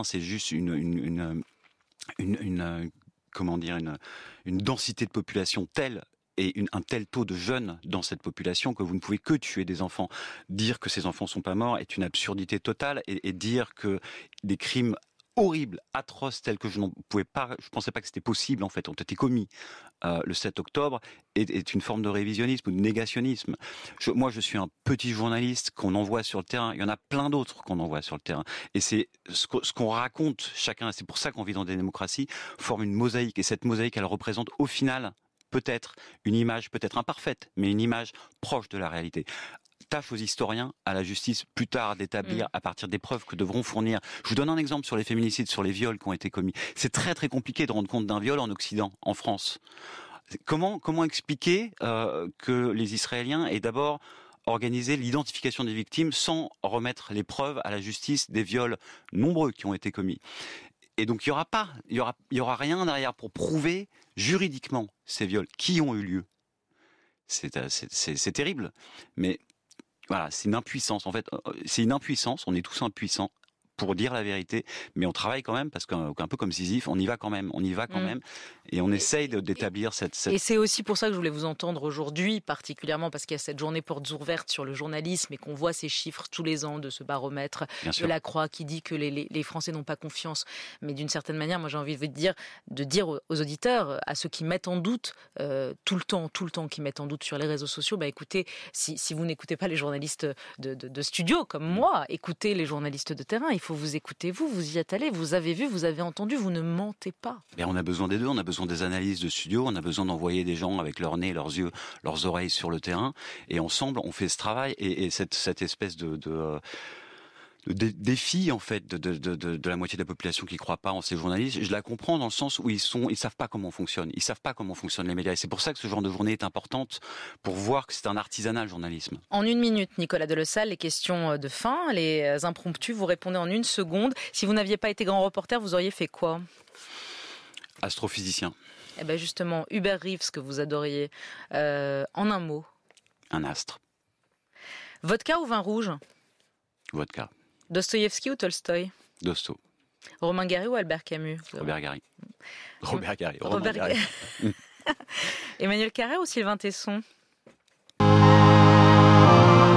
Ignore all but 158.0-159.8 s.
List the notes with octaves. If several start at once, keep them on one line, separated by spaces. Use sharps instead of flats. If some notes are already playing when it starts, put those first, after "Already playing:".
Already playing: G#2 D#3 G#3 C4
A#5
A#2 F3 C4 D5
D5